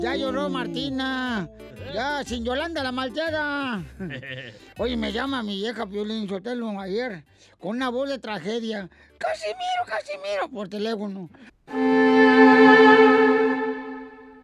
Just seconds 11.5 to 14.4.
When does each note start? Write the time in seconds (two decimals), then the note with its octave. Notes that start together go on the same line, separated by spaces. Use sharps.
11.72 C4 A4